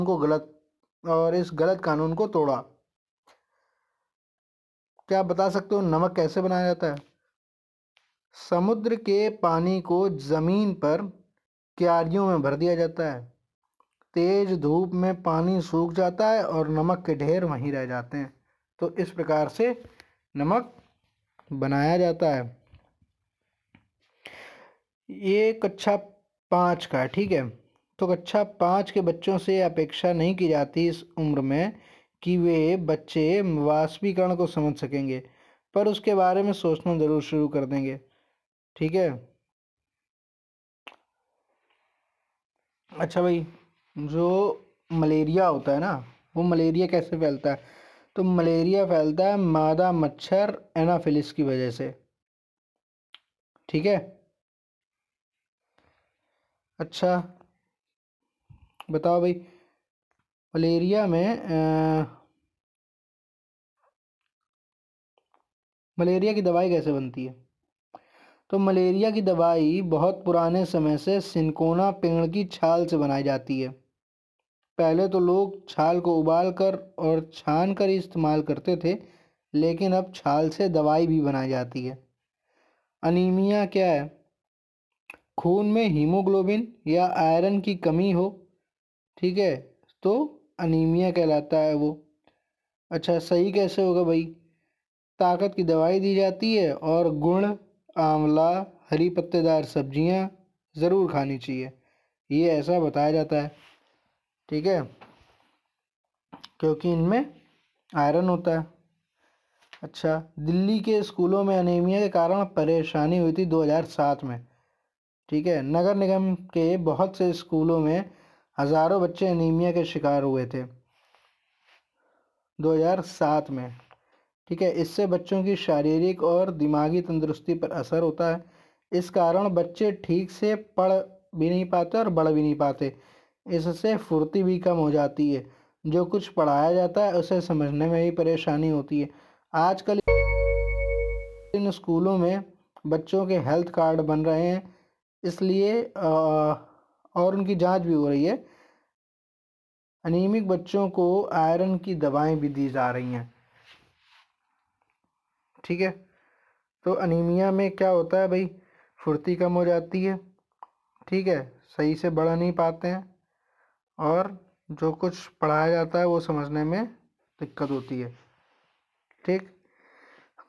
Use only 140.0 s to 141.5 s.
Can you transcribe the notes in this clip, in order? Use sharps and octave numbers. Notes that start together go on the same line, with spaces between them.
G1 A#4 C#5 C#7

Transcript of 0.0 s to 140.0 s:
को गलत, और इस गलत कानून को तोड़ा। क्या आप बता सकते हो नमक कैसे बनाया जाता है? समुद्र के पानी को ज़मीन पर क्यारियों में भर दिया जाता है। तेज धूप में पानी सूख जाता है और नमक के ढेर वहीं रह जाते हैं। तो इस प्रकार से नमक बनाया जाता है। ये कक्षा पाँच का है, ठीक है? तो कक्षा पाँच के बच्चों से अपेक्षा नहीं की जाती इस उम्र में कि वे बच्चे वाष्पीकरण को समझ सकेंगे, पर उसके बारे में सोचना ज़रूर शुरू कर देंगे, ठीक है? अच्छा भाई, जो मलेरिया होता है ना, वो मलेरिया कैसे फैलता है? तो मलेरिया फैलता है मादा मच्छर एनाफिलिस की वजह से, ठीक है? अच्छा बताओ भाई। मलेरिया में आ, मलेरिया की दवाई कैसे बनती है? तो मलेरिया की दवाई बहुत पुराने समय से सिनकोना पेड़ की छाल से बनाई जाती है। पहले तो लोग छाल को उबाल कर और छान कर इस्तेमाल करते थे लेकिन अब छाल से दवाई भी बनाई जाती है। अनीमिया क्या है? खून में हीमोग्लोबिन या आयरन की कमी हो, ठीक है तो अनीमिया कहलाता है वो। अच्छा सही कैसे होगा भाई? ताकत की दवाई दी जाती है और गुण, आंवला, हरी पत्तेदार सब्ज़ियाँ ज़रूर खानी चाहिए। ये ऐसा बताया जाता है, ठीक है, क्योंकि इनमें आयरन होता है। अच्छा दिल्ली के स्कूलों में अनीमिया के कारण परेशानी हुई थी 2007 में। ठीक है? नगर निगम के बहुत से स्कूलों में हज़ारों बच्चे अनीमिया के शिकार हुए थे। 2007 में, ठीक है? इससे बच्चों की शारीरिक और दिमागी तंदुरुस्ती पर असर होता है। इस कारण बच्चे ठीक से पढ़ भी नहीं पाते और बढ़ भी नहीं पाते। इससे फुर्ती भी कम हो जाती है। जो कुछ पढ़ाया जाता है, उसे समझने में भी परेशानी होती है। आजकल